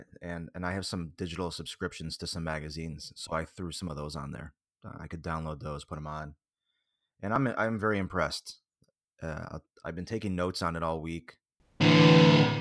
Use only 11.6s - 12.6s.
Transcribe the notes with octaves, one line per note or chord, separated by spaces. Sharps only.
A2 D3 E3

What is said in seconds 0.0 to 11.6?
and and I have some digital subscriptions to some magazines, so I threw some of those on there. Uh, I could download those, put them on, and I'm I'm very impressed. Uh, I've been taking notes on it all week.